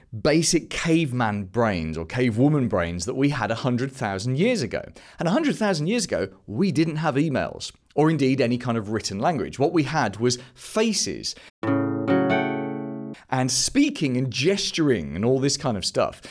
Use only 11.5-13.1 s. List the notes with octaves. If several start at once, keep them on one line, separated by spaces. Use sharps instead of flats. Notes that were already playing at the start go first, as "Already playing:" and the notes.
A2 C#3
C#3 F#3
A3 F#5 G5